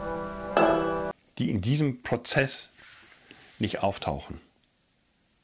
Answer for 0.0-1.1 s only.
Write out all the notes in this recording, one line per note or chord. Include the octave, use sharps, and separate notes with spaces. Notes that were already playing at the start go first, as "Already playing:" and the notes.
Already playing: E3 G3
F3
E3 G3 E4